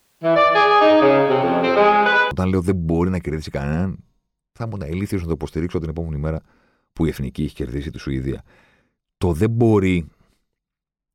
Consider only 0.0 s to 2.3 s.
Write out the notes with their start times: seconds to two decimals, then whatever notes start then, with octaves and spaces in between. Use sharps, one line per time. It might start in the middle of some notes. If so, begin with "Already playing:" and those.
0.24 E3
0.36 D5
0.55 G#4
0.81 D#4
1.02 C#3
1.30 C3
1.43 F2
1.63 C4
1.76 G#3
2.06 B4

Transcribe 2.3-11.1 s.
Όταν λέω δεν μπορεί να κερδίσει κανέναν, θα ήμουν ηλίθιο να το υποστηρίξω την επόμενη μέρα που η Εθνική έχει κερδίσει τη Σουηδία. Το δεν μπορεί